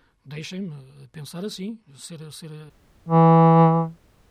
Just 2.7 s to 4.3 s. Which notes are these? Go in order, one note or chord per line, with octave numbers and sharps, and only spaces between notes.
E3